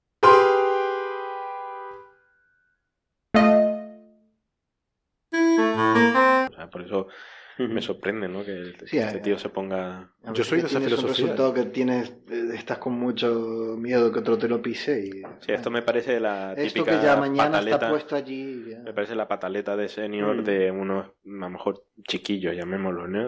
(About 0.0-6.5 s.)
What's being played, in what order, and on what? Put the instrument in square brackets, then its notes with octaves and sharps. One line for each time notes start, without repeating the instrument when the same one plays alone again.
[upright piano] G4 G#4 B4 G5 C6 F6
[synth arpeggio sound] A3 F4 D#5
[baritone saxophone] E4
A3
A2
A#3
C4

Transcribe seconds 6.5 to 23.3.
O sea, por eso me sorprende, ¿no? Que este tío se ponga... Yo soy de esa filosofía. un resultado que tienes, eh, estás con mucho miedo que otro te lo pise y... Sí, esto me parece la típica Esto que ya mañana está puesto allí... Me parece la pataleta de senior mm. de unos, a lo mejor, chiquillos, llamémoslos, ¿no?